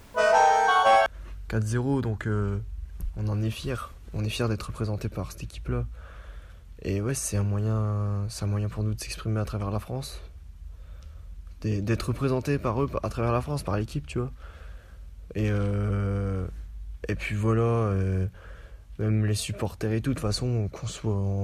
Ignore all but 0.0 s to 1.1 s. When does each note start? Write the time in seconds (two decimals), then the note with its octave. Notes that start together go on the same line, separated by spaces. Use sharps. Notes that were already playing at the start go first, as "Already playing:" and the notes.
0.17 A3 B4 D#5
0.33 A4 A#4 G5
0.68 F#5 C#6
0.85 C#5 E5 G5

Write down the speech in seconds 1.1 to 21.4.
4-0, donc on en est fier. On est fier d'être représenté par cette équipe-là. Et ouais, c'est un moyen, c'est un moyen pour nous de s'exprimer à travers la France, d'être représenté par eux à travers la France, par l'équipe, tu vois. Et euh, et puis voilà, euh, même les supporters et tout, de toute façon, qu'on soit